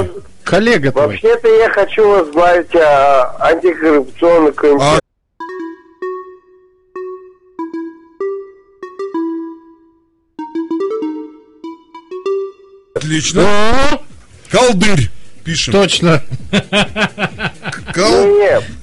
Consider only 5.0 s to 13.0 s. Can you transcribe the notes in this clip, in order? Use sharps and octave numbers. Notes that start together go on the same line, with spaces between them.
E4
F#4
E4
F#4
F#4
E4
E4
G4
F#4
G4
E4
D#4
E4
E4
G4
A4
D#4
E4
E4
F#4
G4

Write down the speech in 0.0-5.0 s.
вас- Коллега твой. Вообще-то я хочу возглавить а, антикоррупционный комитет.